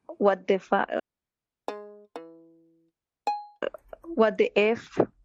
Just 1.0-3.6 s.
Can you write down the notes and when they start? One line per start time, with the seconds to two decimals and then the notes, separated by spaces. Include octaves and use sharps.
1.68 G#3
2.16 E3
3.27 G#5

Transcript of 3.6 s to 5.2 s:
What the F,